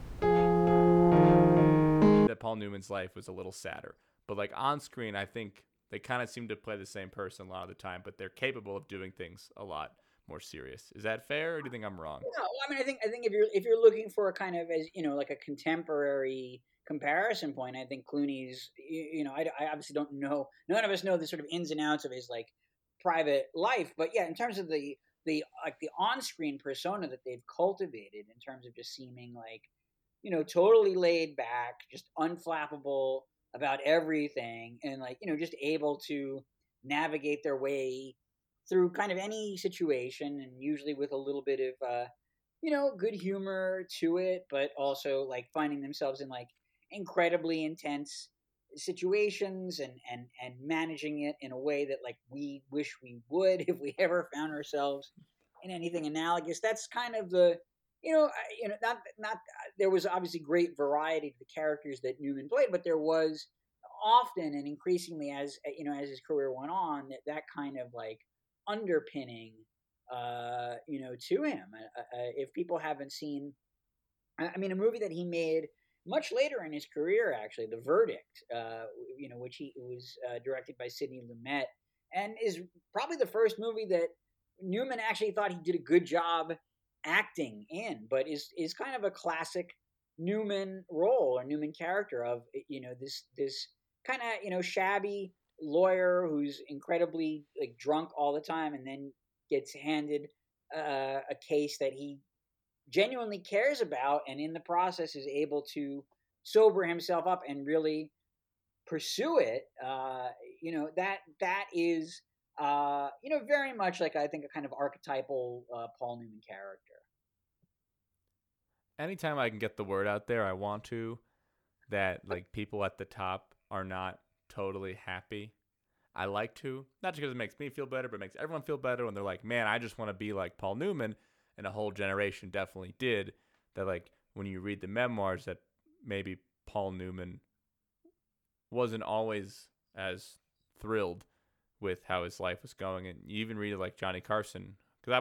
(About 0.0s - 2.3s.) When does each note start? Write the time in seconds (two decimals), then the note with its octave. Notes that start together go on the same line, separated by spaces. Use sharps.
0.22 F3 G#4
0.67 G#4
1.12 D#3
1.57 D#3
2.02 G#3